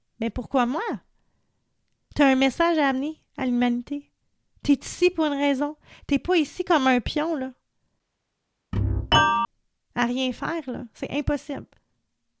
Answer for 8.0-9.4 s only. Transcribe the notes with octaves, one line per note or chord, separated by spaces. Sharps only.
G1 C2
G#3 A#5 D6 G6 F#7